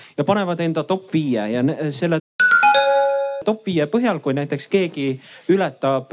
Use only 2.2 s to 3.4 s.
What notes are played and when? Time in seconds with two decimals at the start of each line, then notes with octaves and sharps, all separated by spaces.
2.40 F#6
2.51 F6
2.63 G#5
2.75 C#5